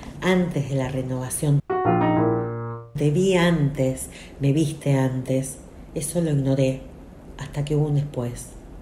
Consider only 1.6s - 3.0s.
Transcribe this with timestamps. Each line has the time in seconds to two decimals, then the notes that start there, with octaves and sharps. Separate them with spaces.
1.70 F#4
1.85 A#1 F4
2.01 D#4
2.16 A#2 E4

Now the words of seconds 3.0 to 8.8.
Te vi antes, me viste antes. Eso lo ignoré, hasta que hubo un después.